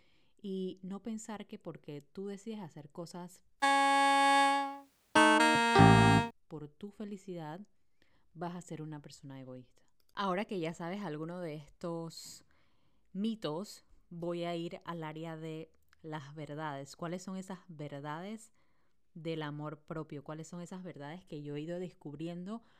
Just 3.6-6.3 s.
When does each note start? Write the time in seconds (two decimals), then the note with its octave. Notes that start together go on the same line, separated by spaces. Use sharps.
3.63 C#4
5.15 A3 D#4
5.40 A#3
5.75 A1 G4